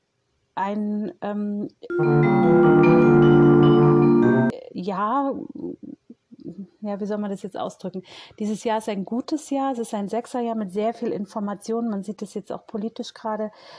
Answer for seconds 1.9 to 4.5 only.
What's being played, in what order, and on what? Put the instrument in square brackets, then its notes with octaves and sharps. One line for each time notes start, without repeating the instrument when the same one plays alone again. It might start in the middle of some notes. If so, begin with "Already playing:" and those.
Already playing: [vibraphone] F4
[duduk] D#3
[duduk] D3 [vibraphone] A#3
[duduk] C#3 [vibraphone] G3
[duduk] E3 [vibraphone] F4
[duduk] D#3 [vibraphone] D4
[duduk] D#3
[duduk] E3 [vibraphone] A#3
[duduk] D3 [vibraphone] F4
[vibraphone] D4
D4
D4
A#3
A#3
[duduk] B2 [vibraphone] G4
[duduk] C3